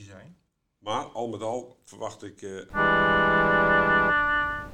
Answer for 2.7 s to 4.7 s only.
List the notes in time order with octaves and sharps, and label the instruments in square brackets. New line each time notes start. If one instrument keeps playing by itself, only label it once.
[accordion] E3 G3 G#3 [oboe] D4